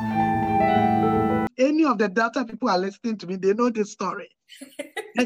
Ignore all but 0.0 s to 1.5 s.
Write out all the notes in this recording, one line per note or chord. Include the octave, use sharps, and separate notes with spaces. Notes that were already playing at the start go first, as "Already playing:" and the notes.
Already playing: A2 A5
E3 G5
A5
A2
A5
G5
G3
E5
F#5
A2 G5
E3
A4
A2
B4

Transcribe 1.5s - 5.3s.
any of the Delta people are listening to me, they know this story. I